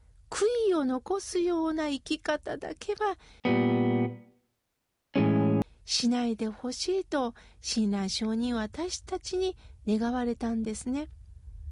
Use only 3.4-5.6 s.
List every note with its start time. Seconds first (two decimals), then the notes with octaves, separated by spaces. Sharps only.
3.45 A#2 G3 B3
5.16 A2 E3 G#3 C#4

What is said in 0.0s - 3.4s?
悔いを残すような生き方だけは